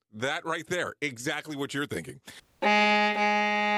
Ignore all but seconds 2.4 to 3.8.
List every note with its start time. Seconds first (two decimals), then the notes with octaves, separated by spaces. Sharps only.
2.63 G#3
3.18 G#3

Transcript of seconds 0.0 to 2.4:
That right there, exactly what you're thinking.